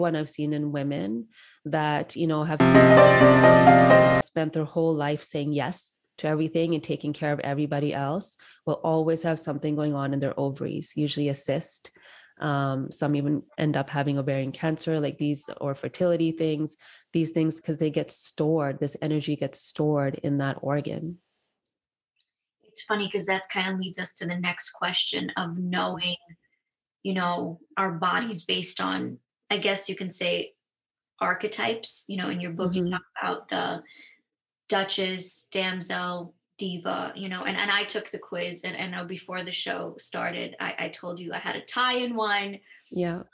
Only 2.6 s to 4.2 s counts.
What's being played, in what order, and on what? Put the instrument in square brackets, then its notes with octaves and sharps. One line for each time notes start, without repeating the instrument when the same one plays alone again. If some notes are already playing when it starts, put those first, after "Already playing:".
Already playing: [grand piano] C3 F3
[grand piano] C3 [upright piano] D#5
[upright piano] D#5
[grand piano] C4 [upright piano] D5
[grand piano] C3 [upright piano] D5
[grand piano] F3 [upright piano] D#5
[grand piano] C3 [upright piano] F5
[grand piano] C4 [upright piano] D#5